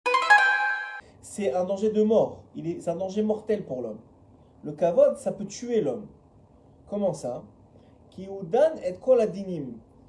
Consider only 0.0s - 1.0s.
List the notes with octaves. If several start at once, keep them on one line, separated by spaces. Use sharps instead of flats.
B4
C6
E5
G#5
G5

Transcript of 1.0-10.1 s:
c'est un danger de mort. C'est un danger mortel pour l'homme. Le kavod, ça peut tuer l'homme. Comment ça Qui udan et kol adinim.